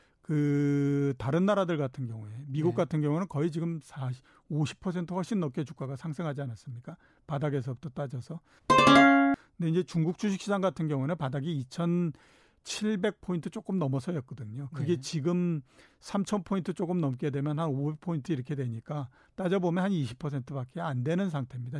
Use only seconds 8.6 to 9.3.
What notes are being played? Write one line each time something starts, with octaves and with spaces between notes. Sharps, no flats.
C5
D5
C#4
F5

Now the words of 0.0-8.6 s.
그 다른 나라들 같은 경우에 미국 네. 같은 경우는 거의 지금 40, 50% 훨씬 넘게 주가가 상승하지 않았습니까? 바닥에서부터 따져서.